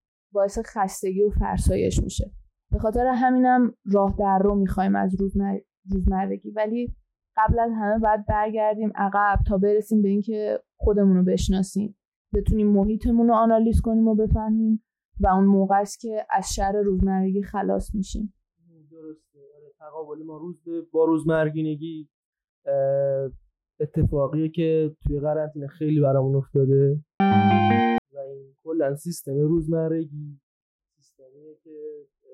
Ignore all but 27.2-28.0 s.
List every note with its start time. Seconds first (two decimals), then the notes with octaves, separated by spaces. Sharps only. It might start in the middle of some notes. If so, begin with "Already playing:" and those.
Already playing: G3 G5
27.31 G#2
27.51 F4
27.70 A#3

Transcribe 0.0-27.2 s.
باعث خستگی و فرسایش میشه. به خاطر همینم راه در رو می‌خوایم از روزمر... روزمرگی. ولی قبل از همه باید برگردیم عقب تا برسیم به اینکه خودمون رو بشناسیم. بتونیم محیطمون رو آنالیز کنیم و بفهمیم و اون موقع است که از شر روزمرگی خلاص میشیم. درسته. آره تقابل ما روز با روزمرگینگی اتفاقیه که توی قرنطینه خیلی برامون افتاده